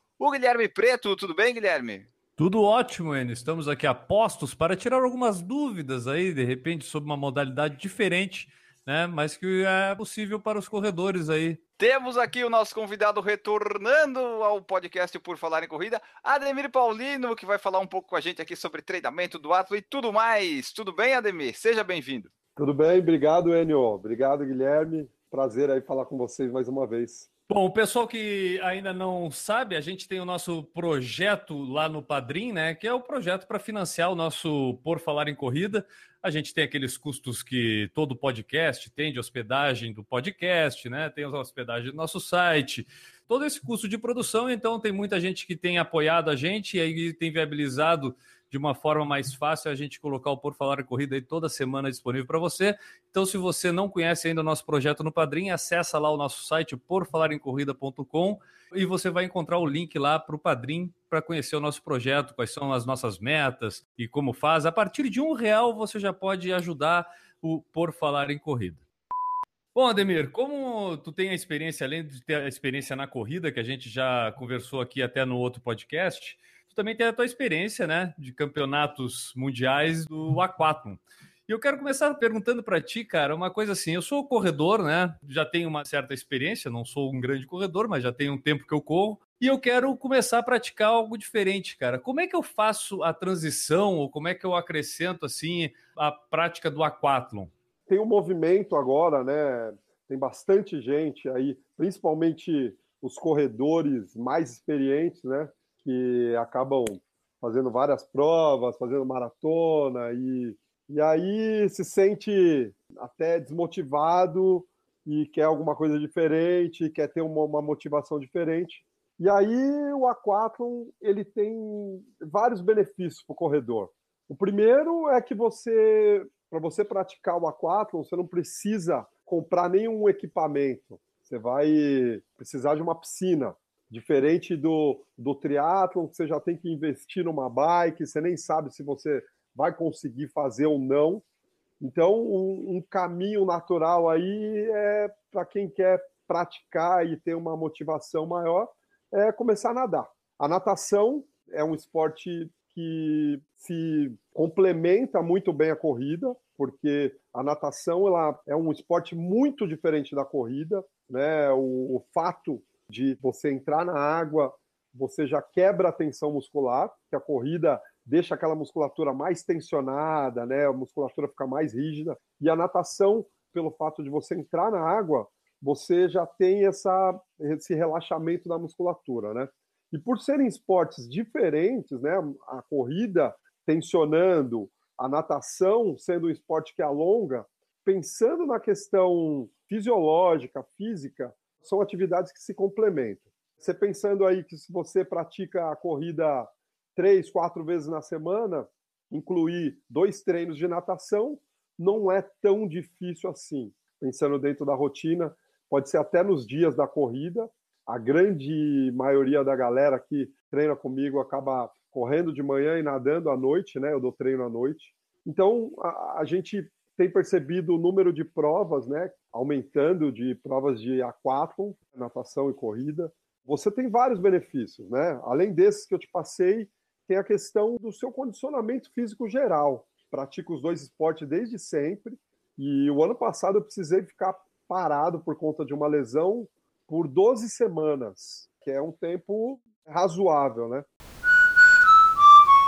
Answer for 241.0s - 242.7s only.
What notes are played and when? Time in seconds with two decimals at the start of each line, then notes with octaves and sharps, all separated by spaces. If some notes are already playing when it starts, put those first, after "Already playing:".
241.24 F#6
241.55 F#6
241.82 F#6
241.85 E6
242.17 D6
242.47 C#6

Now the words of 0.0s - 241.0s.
o Guilherme Preto. Tudo bem, Guilherme? Tudo ótimo, Enio. Estamos aqui a postos para tirar algumas dúvidas aí, de repente, sobre uma modalidade diferente, né? Mas que é possível para os corredores aí. Temos aqui o nosso convidado retornando ao podcast Por Falar em Corrida, Ademir Paulino, que vai falar um pouco com a gente aqui sobre treinamento do atleta e tudo mais. Tudo bem, Ademir? Seja bem-vindo. Tudo bem, obrigado, Enio. Obrigado, Guilherme. Prazer aí falar com vocês mais uma vez. Bom, o pessoal que ainda não sabe, a gente tem o nosso projeto lá no Padrim, né? Que é o projeto para financiar o nosso Por Falar em Corrida. A gente tem aqueles custos que todo podcast tem de hospedagem do podcast, né? Tem a hospedagem do nosso site, todo esse custo de produção. Então, tem muita gente que tem apoiado a gente e aí tem viabilizado de uma forma mais fácil a gente colocar o Por Falar em Corrida aí toda semana disponível para você. Então, se você não conhece ainda o nosso projeto no Padrim, acessa lá o nosso site porfalaremcorrida.com e você vai encontrar o link lá para o Padrim para conhecer o nosso projeto, quais são as nossas metas e como faz. A partir de um real você já pode ajudar o Por Falar em Corrida. Bom, Ademir, como tu tem a experiência, além de ter a experiência na corrida, que a gente já conversou aqui até no outro podcast, tu também tem a tua experiência, né, de campeonatos mundiais do aquatlon. E eu quero começar perguntando para ti, cara, uma coisa assim, eu sou corredor, né, já tenho uma certa experiência, não sou um grande corredor, mas já tenho um tempo que eu corro, e eu quero começar a praticar algo diferente, cara. Como é que eu faço a transição, ou como é que eu acrescento, assim, a prática do aquatlon? Tem um movimento agora, né, tem bastante gente aí, principalmente os corredores mais experientes, né, que acabam fazendo várias provas, fazendo maratona e, e aí se sente até desmotivado e quer alguma coisa diferente, quer ter uma, uma motivação diferente. E aí o aquatlon ele tem vários benefícios para o corredor. O primeiro é que você, para você praticar o aquatlon, você não precisa comprar nenhum equipamento. Você vai precisar de uma piscina. Diferente do, do triatlon, que você já tem que investir numa bike, você nem sabe se você vai conseguir fazer ou não. Então, um, um caminho natural aí é para quem quer praticar e ter uma motivação maior, é começar a nadar. A natação é um esporte que se complementa muito bem a corrida, porque a natação ela é um esporte muito diferente da corrida, né? O, o fato de você entrar na água, você já quebra a tensão muscular, que a corrida deixa aquela musculatura mais tensionada, né? A musculatura fica mais rígida. E a natação, pelo fato de você entrar na água, você já tem essa, esse relaxamento da musculatura, né? E por serem esportes diferentes, né? A corrida tensionando, a natação sendo um esporte que alonga, pensando na questão fisiológica, física, são atividades que se complementam. Você pensando aí que se você pratica a corrida três, quatro vezes na semana, incluir dois treinos de natação, não é tão difícil assim. Pensando dentro da rotina, pode ser até nos dias da corrida. A grande maioria da galera que treina comigo acaba correndo de manhã e nadando à noite, né? Eu dou treino à noite. Então, a, a gente tem percebido o número de provas, né, aumentando de provas de aquatlon, natação e corrida. Você tem vários benefícios, né? Além desses que eu te passei, tem a questão do seu condicionamento físico geral. Pratico os dois esportes desde sempre e o ano passado eu precisei ficar parado por conta de uma lesão por 12 semanas, que é um tempo razoável, né?